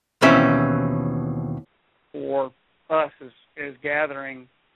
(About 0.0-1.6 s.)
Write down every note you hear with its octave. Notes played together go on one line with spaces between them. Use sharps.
D#2 B2 E3 C4 C#4 E5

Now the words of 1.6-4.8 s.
for us as as gathering